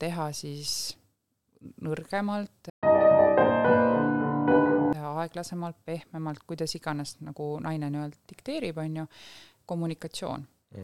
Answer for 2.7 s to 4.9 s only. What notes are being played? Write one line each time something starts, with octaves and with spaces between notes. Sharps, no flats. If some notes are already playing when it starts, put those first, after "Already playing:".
C2 D#5
D5
D#5
C2
D5
A#2 C5
A#2 B4
D3
D3
D#2 B4
B4
D3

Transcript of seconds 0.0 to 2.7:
teha siis nõrgemalt,